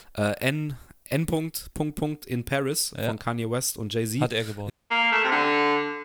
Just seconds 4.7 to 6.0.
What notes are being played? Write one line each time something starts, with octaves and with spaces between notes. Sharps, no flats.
A#3
A3
C3
D3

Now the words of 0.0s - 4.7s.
äh, N. N. Punkt, Punkt, Punkt in Paris Ja. von Kanye West und Jay-Z Hat er gebaut.